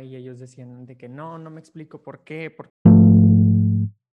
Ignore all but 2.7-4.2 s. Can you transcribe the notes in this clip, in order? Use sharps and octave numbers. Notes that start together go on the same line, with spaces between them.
G#2 F3 A3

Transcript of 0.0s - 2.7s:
y ellos decían de que no, no me explico por qué, por